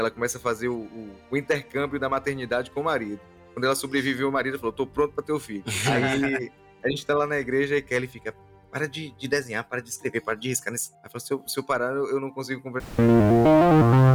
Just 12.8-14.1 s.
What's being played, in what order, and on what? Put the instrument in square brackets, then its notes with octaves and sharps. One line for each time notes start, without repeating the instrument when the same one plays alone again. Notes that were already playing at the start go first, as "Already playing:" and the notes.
[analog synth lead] A#2
A#2
G#2
A#2
D#3
F3
D#3
A#2
C3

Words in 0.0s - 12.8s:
Ela começa a fazer o, o- o intercâmbio da maternidade com o marido. Quando ela sobreviveu, o marido falou: Tô pronto pra ter o filho. Aí a gente tá lá na igreja e Kelly fica. Para de, de desenhar, para de escrever, para de riscar. Nesse... Ela falou, se, eu, se eu parar, eu, eu não consigo